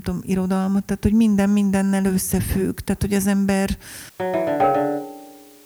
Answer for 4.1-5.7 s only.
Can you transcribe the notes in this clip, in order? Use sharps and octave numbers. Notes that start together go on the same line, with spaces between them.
F#3
E3
D3
C#3 A#4 C#5 G5
D3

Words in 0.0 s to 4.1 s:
tudom, irodalmat, tehát, hogy minden mindennel összefügg, tehát, hogy az ember